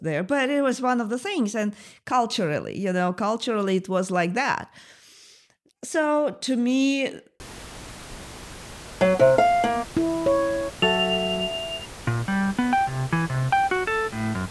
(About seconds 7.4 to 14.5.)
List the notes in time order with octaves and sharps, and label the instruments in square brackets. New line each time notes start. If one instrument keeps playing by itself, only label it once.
[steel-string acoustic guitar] F#3
C3
F5
A#3
[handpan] E4
C#5
[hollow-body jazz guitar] F#3 [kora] F#4 A4 [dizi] E5 [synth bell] F7
[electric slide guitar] A#2
G3
B3
G5
C3
E3
C3
G5
F#4
A4
A2
F#2